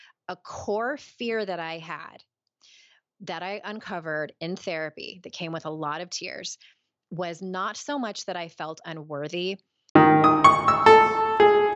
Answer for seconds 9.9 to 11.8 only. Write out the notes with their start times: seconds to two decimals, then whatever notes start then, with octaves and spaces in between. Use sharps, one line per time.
9.95 D#3
10.24 D#6
10.44 C#6
10.68 E6
10.86 A4
11.40 G#4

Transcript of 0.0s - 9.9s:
a core fear that i had that I uncovered in therapy that came with a lot of tears was not so much that I felt unworthy